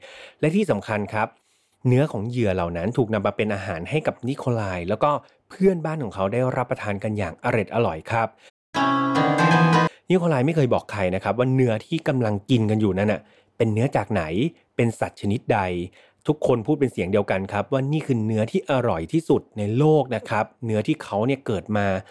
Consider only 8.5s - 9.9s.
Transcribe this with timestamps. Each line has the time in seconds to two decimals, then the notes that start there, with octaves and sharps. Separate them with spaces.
8.74 C3 C#4 E4
9.15 D3 D#3 A#3 B3
9.38 E3 F3 E4 A4 C5
9.51 B3 C5 G#5
9.73 B3 D#4 F4 A#4 B4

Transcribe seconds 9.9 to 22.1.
นิโคลายไม่เคยบอกใครนะครับว่าเนื้อที่กำลังกินกันอยู่นั้นน่ะเป็นเนื้อจากไหนเป็นสัตว์ชนิดใดทุกคนพูดเป็นเสียงเดียวกันครับ ว่านี่คือเนื้อที่อร่อยที่สุดในโลกนะครับ เนื้อที่เขาเนี่ยเกิดมา